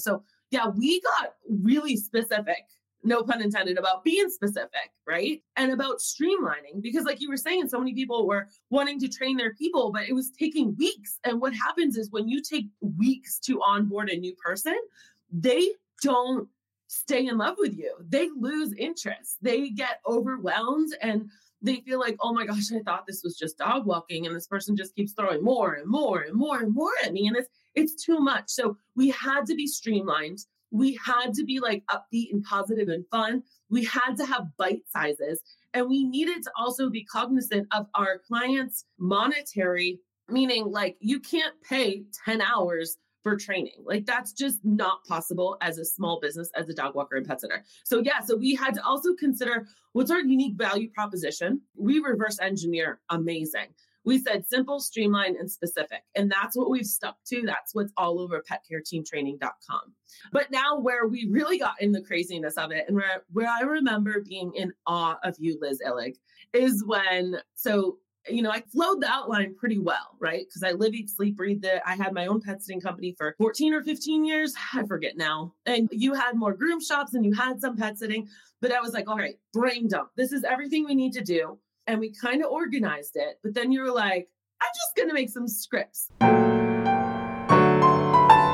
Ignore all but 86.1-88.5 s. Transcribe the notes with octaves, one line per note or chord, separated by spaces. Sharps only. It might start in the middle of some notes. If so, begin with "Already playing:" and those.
A#2 F#3 A3 G5
G5
D3 F#3 A3 C#6
C6
B5
A5